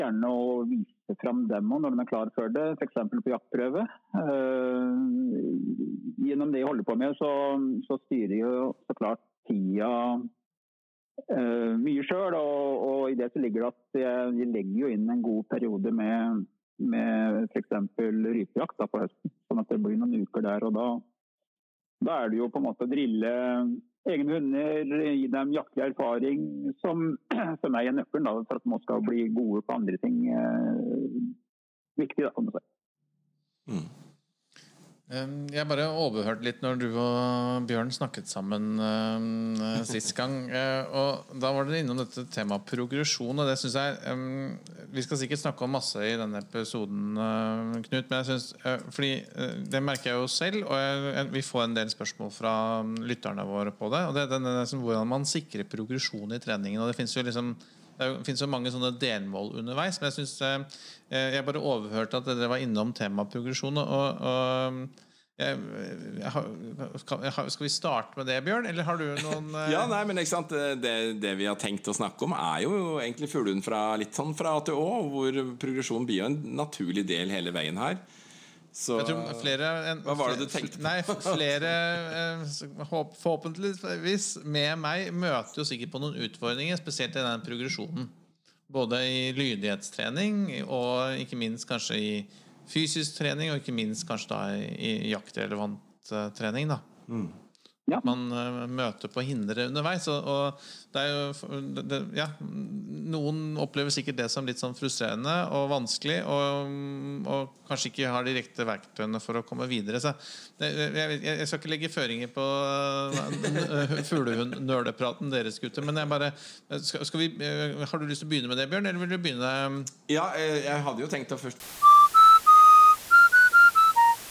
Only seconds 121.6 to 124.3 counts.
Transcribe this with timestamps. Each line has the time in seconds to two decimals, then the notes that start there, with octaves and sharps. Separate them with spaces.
121.83 D6
122.14 E6
122.47 D#6
123.11 F6
123.32 F#6
123.53 F6
123.75 E6
123.96 A#5